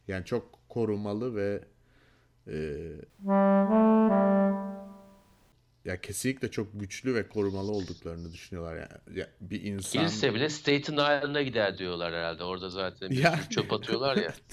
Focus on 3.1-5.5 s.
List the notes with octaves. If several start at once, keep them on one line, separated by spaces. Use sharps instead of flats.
G3
A3
G3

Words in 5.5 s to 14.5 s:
ya kesinlikle çok güçlü ve korumalı olduklarını düşünüyorlar yani. Ya bir insan Kilise bile Staten Island'a gider diyorlar herhalde. Orada zaten bir Ya- sürü çöp atıyorlar ya.